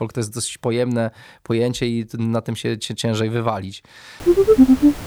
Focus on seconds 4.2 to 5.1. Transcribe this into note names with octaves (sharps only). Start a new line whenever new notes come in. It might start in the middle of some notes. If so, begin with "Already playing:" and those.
F4
G4
A4
C4
C4
D4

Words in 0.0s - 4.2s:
Folk to jest dosyć pojemne pojęcie i na tym się ciężej wywalić.